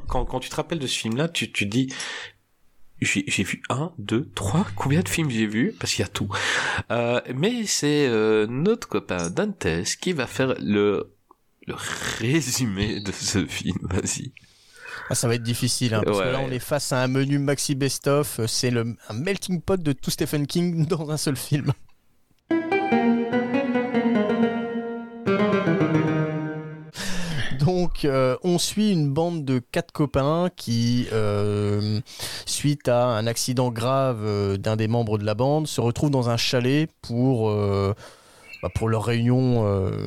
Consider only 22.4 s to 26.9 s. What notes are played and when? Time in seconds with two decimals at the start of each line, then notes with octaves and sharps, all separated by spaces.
22.51 E4
22.72 G4
22.92 A#3
23.33 B3
23.54 C#4
23.75 B3
23.94 A#3
24.15 G#3
24.29 A#3
24.43 A#3
25.27 G3
25.39 G#3
25.52 G3
25.67 E3
25.80 D#3
25.94 D#3
26.07 D#3